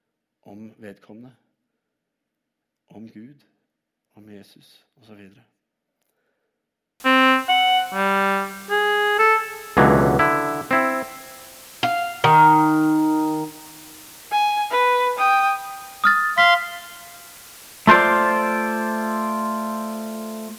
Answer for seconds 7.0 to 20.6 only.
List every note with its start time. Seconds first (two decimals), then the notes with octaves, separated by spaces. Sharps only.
7.05 C4
7.49 F#5
7.94 G3
8.71 G#4
9.19 A4
9.77 C#2 B2 D3 E3 F#3
10.19 D3 E4
10.71 C4 E4
11.83 F5
12.24 D#3
14.32 G#5
14.71 B4
15.18 G5 D#6
16.04 D#6 F6 A6
16.38 F5 C6 B6
17.87 A3 F4 C5 D5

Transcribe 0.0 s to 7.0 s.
om vedkommende, om Gud, om Jesus osv. Det